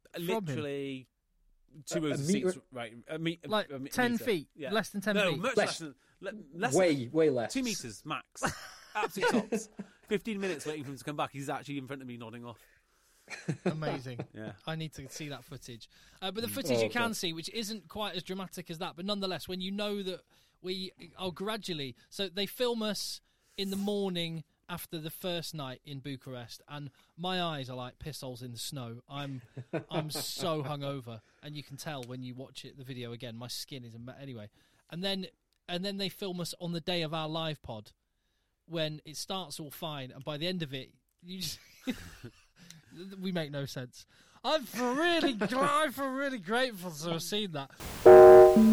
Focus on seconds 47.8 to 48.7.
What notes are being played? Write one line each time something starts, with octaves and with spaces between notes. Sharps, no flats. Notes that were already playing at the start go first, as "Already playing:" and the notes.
F#4 A#4 D#5 G5
A3